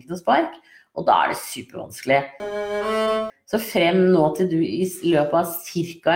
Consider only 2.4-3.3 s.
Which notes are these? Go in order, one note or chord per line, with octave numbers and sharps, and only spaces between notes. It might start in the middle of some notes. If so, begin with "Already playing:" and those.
Already playing: G#3
A3
A3